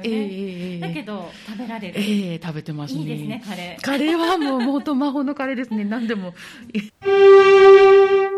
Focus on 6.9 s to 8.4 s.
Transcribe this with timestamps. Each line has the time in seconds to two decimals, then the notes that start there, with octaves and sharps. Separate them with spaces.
7.05 G4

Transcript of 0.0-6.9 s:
えーえー、だけど、食べられる。ええー、食べてますね。いいですね、カレー。カレーはもう、もうと魔法のカレーですね。何でも